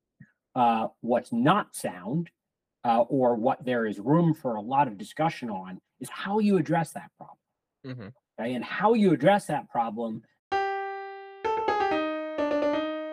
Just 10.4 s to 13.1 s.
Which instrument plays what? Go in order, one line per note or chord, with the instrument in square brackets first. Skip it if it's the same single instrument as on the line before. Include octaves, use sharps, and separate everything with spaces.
[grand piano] G4
A4
A4
G#4
G4
D#4
D4
D4
D4
D#4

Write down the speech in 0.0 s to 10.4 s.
Uh, what's not sound, uh, or what there is room for a lot of discussion on, is how you address that problem. Mm-hmm. Right? And how you address that problem